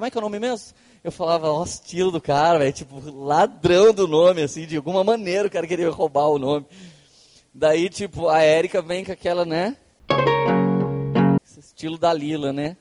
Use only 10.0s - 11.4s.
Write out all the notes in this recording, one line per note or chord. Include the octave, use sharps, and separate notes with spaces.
C#2 C#5
C5
A#4 C#5
C#3 F#3 A#3
C#2
C#3 F#3 A#3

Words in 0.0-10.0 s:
Como é que é o nome mesmo? Eu falava, ó, estilo do cara, velho. Tipo, ladrão do nome, assim. De alguma maneira o cara queria roubar o nome. Daí, tipo, a Érica vem com aquela, né?